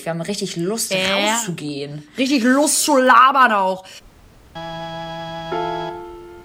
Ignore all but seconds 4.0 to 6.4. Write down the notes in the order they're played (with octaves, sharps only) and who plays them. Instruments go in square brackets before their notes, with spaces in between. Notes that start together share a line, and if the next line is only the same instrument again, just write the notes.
[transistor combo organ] E3 G#5
[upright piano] F4 A4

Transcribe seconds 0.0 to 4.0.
Wir haben richtig Lust, Ja. rauszugehen. Richtig Lust zu labern auch.